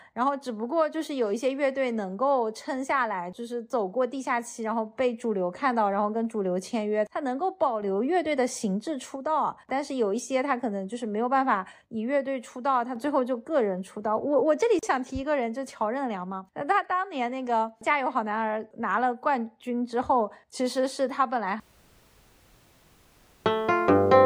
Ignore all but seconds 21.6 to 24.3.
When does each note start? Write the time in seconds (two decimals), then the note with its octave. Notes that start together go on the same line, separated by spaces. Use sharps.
23.46 A3
23.69 F4
23.88 G2
24.11 C4